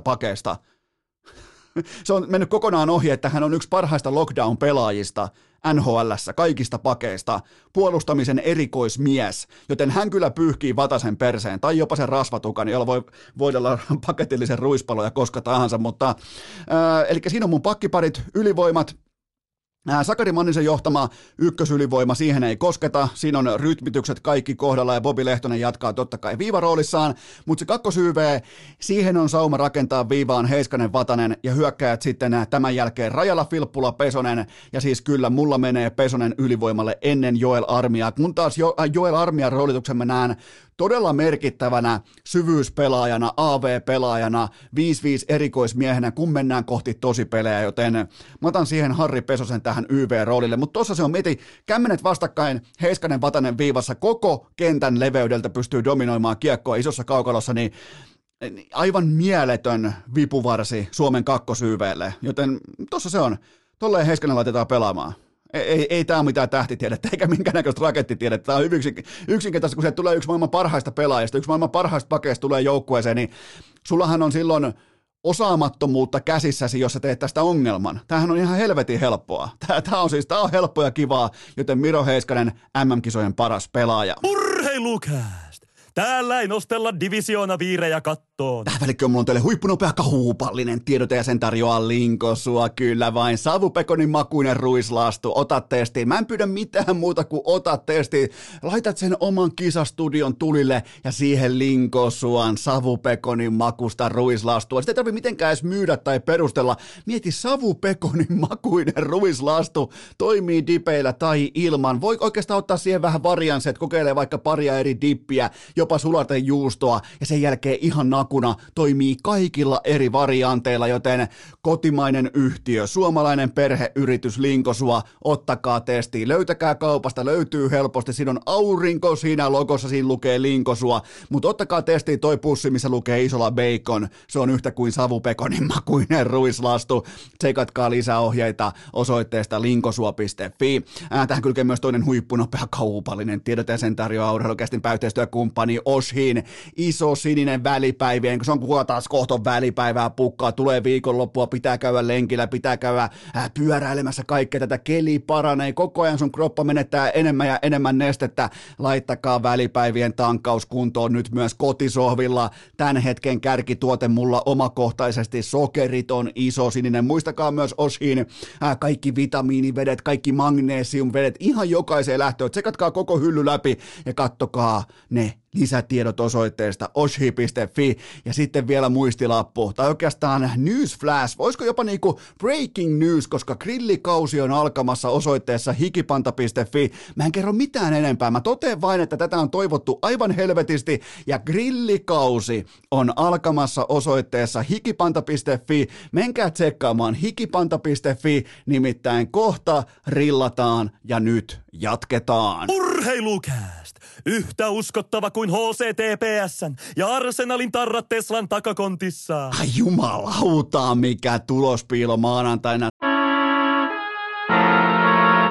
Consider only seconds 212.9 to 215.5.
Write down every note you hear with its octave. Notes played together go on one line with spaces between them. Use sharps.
C#4 D4 E4
G#4
A2 C#3 F3 A3 B3 A#4
A#3 E4 C#5